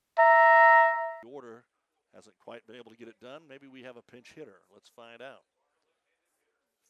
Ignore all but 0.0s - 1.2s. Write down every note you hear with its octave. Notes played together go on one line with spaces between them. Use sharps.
E5 A#5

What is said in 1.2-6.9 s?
order hasn't quite been able to get it done. Maybe we have a pinch hitter. Let's find out. I